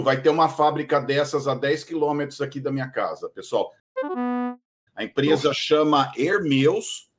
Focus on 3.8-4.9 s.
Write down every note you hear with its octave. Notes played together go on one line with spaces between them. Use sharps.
C5
D4
F#4
B3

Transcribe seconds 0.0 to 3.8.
Vai ter uma fábrica dessas a 10 quilômetros aqui da minha casa, pessoal.